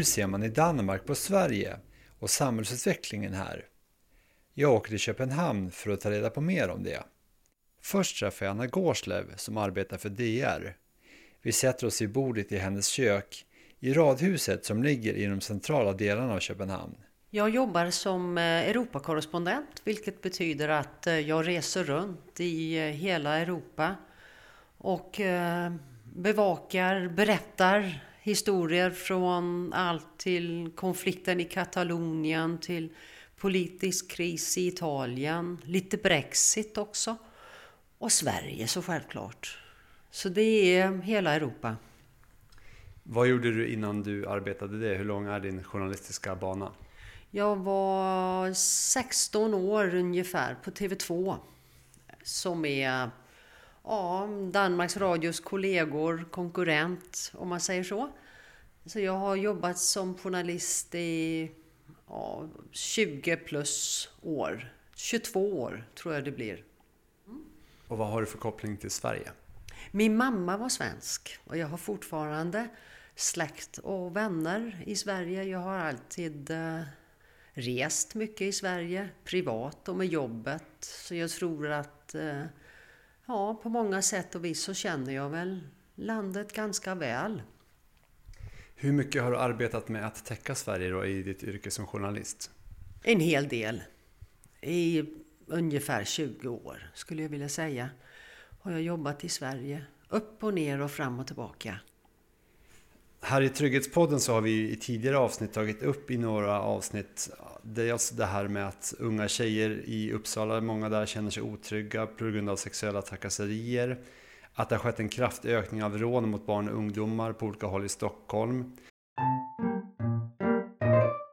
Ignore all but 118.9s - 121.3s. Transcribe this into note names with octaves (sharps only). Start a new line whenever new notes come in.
C3 A5
G3 A#3
A#2
G3 A#3
A#2 D#5
C5
D5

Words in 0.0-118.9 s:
ser man i Danmark på Sverige och samhällsutvecklingen här? Jag åker till Köpenhamn för att ta reda på mer om det. Först träffar jag Anna Gårslev som arbetar för DR. Vi sätter oss vid bordet i hennes kök i radhuset som ligger i de centrala delarna av Köpenhamn. Jag jobbar som eh, Europakorrespondent vilket betyder att eh, jag reser runt i eh, hela Europa och bevakar, berättar historier från allt till konflikten i Katalonien till politisk kris i Italien, lite Brexit också och Sverige så självklart. Så det är hela Europa. Vad gjorde du innan du arbetade det? Hur lång är din journalistiska bana? Jag var 16 år ungefär på TV2. Som är ja, Danmarks Radios kollegor, konkurrent om man säger så. Så jag har jobbat som journalist i ja, 20 plus år. 22 år tror jag det blir. Mm. Och vad har du för koppling till Sverige? Min mamma var svensk och jag har fortfarande släkt och vänner i Sverige. Jag har alltid eh, rest mycket i Sverige, privat och med jobbet. Så jag tror att eh, ja, på många sätt och vis så känner jag väl landet ganska väl. Hur mycket har du arbetat med att täcka Sverige då i ditt yrke som journalist? En hel del. I ungefär 20 år skulle jag vilja säga har jag jobbat i Sverige. Upp och ner och fram och tillbaka. Här i Trygghetspodden så har vi i tidigare avsnitt tagit upp i några avsnitt dels det här med att unga tjejer i Uppsala, många där känner sig otrygga på grund av sexuella trakasserier. Att det har skett en kraftig ökning av rån mot barn och ungdomar på olika håll i Stockholm.